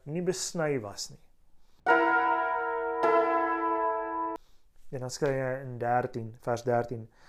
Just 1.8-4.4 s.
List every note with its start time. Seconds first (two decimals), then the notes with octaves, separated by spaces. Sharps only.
1.86 E4 A#4 F#5
3.03 E4 A4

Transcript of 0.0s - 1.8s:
nie besny was nie.